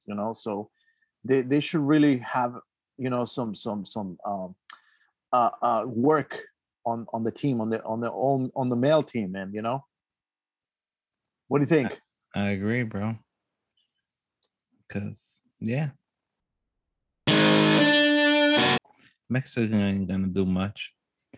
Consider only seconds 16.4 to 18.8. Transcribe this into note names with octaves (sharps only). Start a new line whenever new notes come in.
D#3 G#3
D4
A#3 F#4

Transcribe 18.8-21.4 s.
Mexico ain't gonna do much.